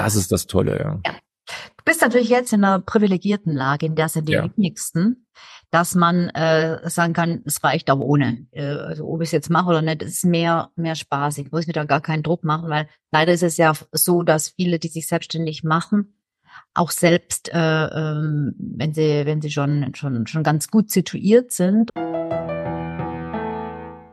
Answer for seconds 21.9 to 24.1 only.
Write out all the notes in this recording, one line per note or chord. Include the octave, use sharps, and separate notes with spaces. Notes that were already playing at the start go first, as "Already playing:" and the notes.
E3 F5
E5
E2 E5
D5
E2
E2
A3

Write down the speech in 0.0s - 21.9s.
Das ist das Tolle, ja. ja. Du bist natürlich jetzt in einer privilegierten Lage, in der sind die ja. wenigsten, dass man äh, sagen kann, es reicht auch ohne. Äh, also ob ich es jetzt mache oder nicht, ist mehr, mehr Spaß. Ich muss mir da gar keinen Druck machen, weil leider ist es ja so, dass viele, die sich selbstständig machen, auch selbst, äh, ähm, wenn sie, wenn sie schon, schon, schon ganz gut situiert sind